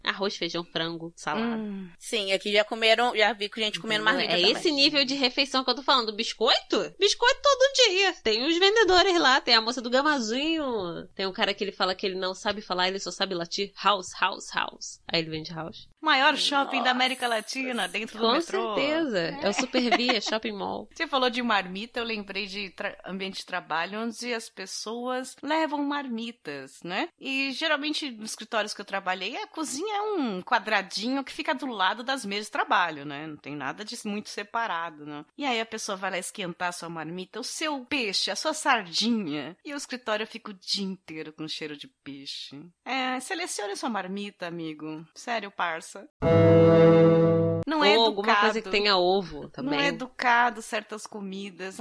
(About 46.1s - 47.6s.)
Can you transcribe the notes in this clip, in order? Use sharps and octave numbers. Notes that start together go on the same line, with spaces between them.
G#2 E3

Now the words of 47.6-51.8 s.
Não é Ou educado. alguma coisa que tenha ovo também. Não é educado certas comidas.